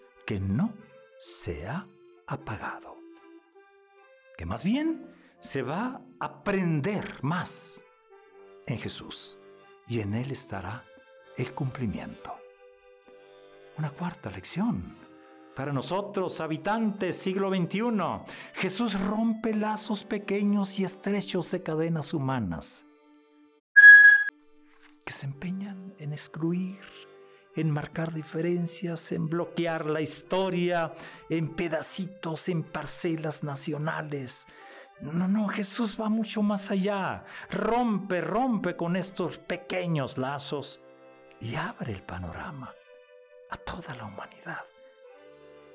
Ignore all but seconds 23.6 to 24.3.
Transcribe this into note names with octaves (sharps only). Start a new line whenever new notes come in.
G#6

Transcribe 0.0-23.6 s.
que no se ha apagado. Que más bien se va a aprender más en Jesús y en Él estará el cumplimiento. Una cuarta lección. Para nosotros, habitantes siglo XXI, Jesús rompe lazos pequeños y estrechos de cadenas humanas